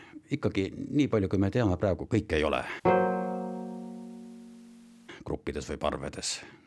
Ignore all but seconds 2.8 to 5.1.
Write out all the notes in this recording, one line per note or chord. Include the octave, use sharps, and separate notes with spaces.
F#3 A#3 C5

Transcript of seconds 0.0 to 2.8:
ikkagi nii palju, kui me teame praegu, kõik ei ole